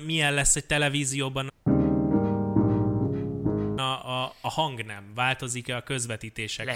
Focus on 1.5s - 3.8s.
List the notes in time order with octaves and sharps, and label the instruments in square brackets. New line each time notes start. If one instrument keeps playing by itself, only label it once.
[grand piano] D#2 C#3 G3 C4 D#4
G#2 G3 A#3
A#1 G#2 D#3 G3 A#3
C#3 F3 G#3
G#1 G#2 D#3 G#3